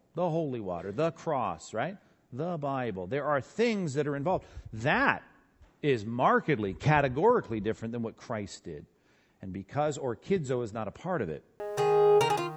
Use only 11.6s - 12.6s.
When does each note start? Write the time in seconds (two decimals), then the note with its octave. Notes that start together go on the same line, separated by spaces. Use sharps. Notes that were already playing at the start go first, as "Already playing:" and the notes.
Already playing: G#3
11.77 D#3 G#4
12.21 D#3 A#4
12.30 G#4
12.37 F4